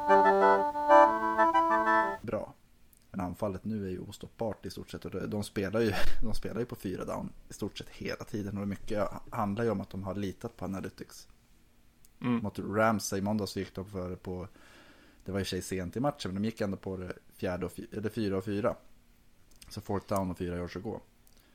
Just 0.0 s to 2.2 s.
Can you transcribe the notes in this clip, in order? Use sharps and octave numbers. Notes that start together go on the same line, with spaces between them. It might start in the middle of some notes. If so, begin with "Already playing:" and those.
Already playing: D4
G3 D5 G5
G3 E5 A5
D4 B4 E5
D4
D4
E4 D5 G5
A3
E4
E4 E5 A5
E4 G5 B5
A3 A5 D6
E4 E5 A5
G3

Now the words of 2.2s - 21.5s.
bra. Men anfallet nu är ju ostoppbart i stort sett och de spelar ju, de spelar ju på fyra down i stort sett hela tiden. Och mycket handlar ju om att de har litat på Analytics. Mm. Mot Ramsey i måndags gick de för på, det var i sig sent i matchen, men de gick ändå på det fjärde och eller fyra och fyra. Så fourth down och fyra yards att gå.